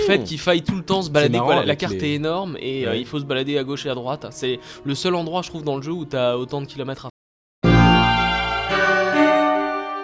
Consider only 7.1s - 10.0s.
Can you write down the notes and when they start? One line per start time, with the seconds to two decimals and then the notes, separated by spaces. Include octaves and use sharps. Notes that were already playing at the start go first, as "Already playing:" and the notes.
7.64 A#1 A2 G4 F5 G5
8.69 F#3 F#4 G4 D5
9.12 D4 D#5 F#5
9.55 G4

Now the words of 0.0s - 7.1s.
fait qu'il faille tout le temps se balader. la, carte les- est énorme et Ouais. Il faut se balader à gauche et à droite. C'est le seul endroit, je trouve, dans le jeu où t'as autant de kilomètres à